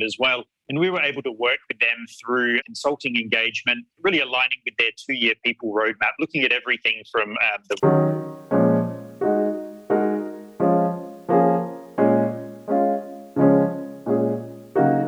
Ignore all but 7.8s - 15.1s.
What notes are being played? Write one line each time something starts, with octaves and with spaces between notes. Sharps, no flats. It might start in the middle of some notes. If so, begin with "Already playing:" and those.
D#3 F#3 C#4
A#2 F3 G#3 C#4
G#3 D#4 F#4
G#3 D#4 F#4 A#4
F3 G#3 C#4 F4
F3 A#3 C#4 G#4
A#2 G#3 C#4 G#4
G#3 C#4 F4
C#3 F3 G#3 C#4
A#2 G#3 C#4 G#4
C#3 F#3 A#3 D#4 F#4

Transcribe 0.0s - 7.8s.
as well. And we were able to work with them through consulting engagement, really aligning with their two year people roadmap, looking at everything from um, the